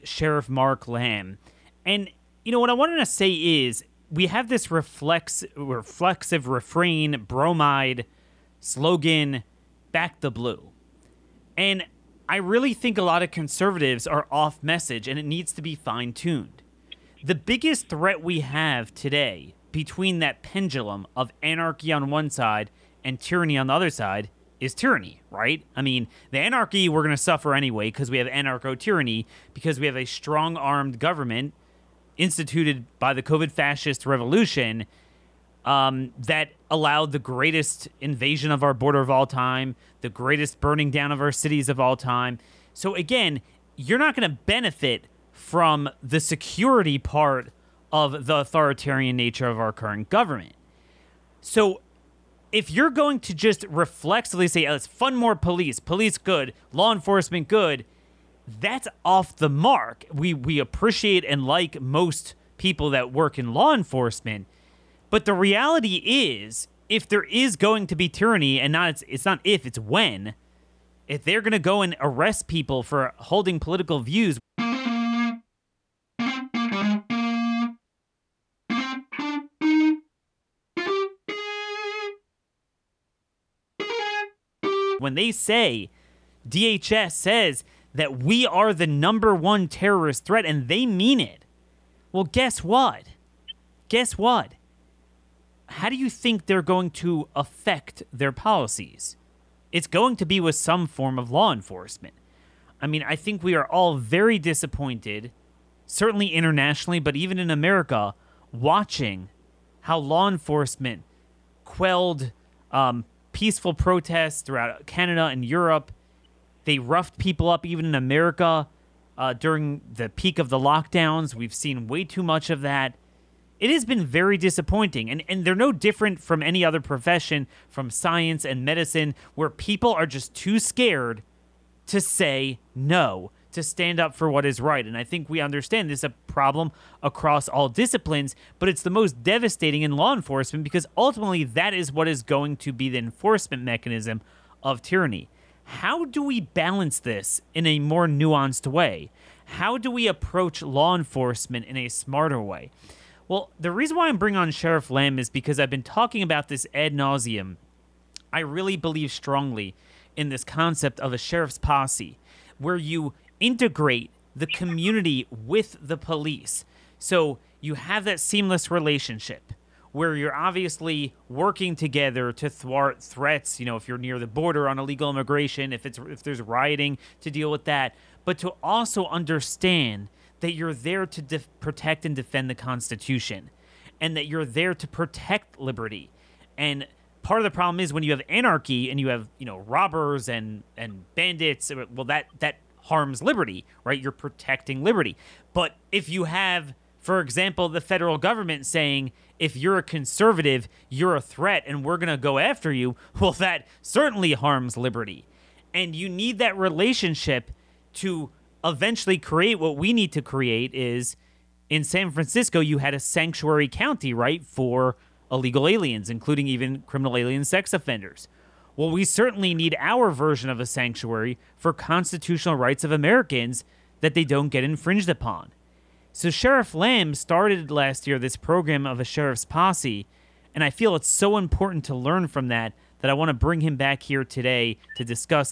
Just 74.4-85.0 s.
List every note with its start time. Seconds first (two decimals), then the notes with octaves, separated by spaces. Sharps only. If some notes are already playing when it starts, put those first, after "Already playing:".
74.59 A#3
74.72 C4
74.85 A#3
76.20 A#3
76.26 C4
76.55 A#3
76.72 G3
76.82 G#3
77.10 A#3
78.70 A#3
78.78 C4
79.20 D4
79.62 D#4
80.78 F4
80.87 G4
81.29 G#4
83.80 G#4
83.90 A#4
83.99 G#4
84.64 G4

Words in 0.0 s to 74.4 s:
Sheriff Mark Lamb. And, you know, what I wanted to say is we have this reflex, reflexive refrain, bromide slogan, back the blue. And I really think a lot of conservatives are off message and it needs to be fine tuned. The biggest threat we have today between that pendulum of anarchy on one side and tyranny on the other side is tyranny, right? I mean, the anarchy we're going to suffer anyway because we have anarcho tyranny, because we have a strong armed government instituted by the COVID fascist revolution um, that allowed the greatest invasion of our border of all time, the greatest burning down of our cities of all time. So, again, you're not going to benefit from the security part of the authoritarian nature of our current government. So, if you're going to just reflexively say, let's fund more police, police good, law enforcement good, that's off the mark. We, we appreciate and like most people that work in law enforcement but the reality is, if there is going to be tyranny, and not it's, it's not if, it's when, if they're going to go and arrest people for holding political views,